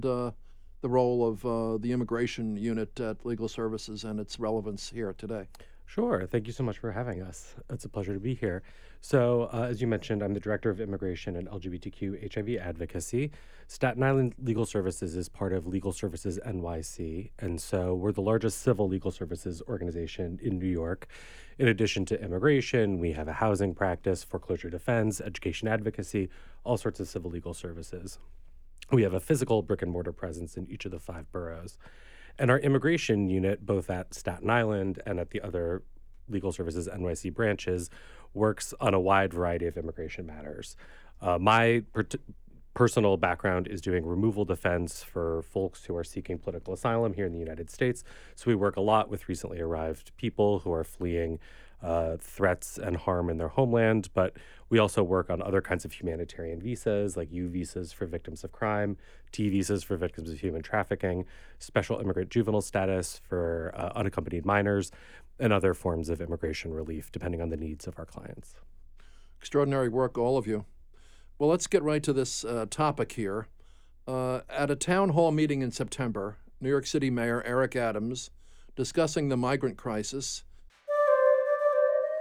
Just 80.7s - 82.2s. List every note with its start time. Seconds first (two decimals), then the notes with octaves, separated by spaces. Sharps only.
80.88 D5
81.08 C5
81.26 D5
81.46 D5
81.59 D5
81.73 C5
81.87 D#5
82.02 D#5